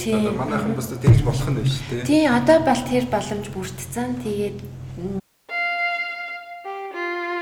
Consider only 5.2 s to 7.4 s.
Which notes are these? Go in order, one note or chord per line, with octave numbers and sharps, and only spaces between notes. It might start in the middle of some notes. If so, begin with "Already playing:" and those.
F5
G4
F4